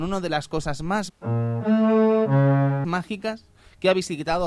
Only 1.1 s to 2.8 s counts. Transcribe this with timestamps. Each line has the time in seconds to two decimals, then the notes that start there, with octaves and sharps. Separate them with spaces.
1.22 A#2
1.63 A3
2.28 C#3